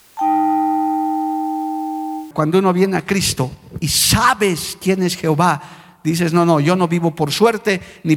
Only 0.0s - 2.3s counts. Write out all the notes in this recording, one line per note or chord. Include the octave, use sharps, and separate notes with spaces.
D#4 G5 A5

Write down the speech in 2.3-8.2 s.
cuando uno viene a Cristo y sabes quién es Jehová, dices, no, no, yo no vivo por suerte, ni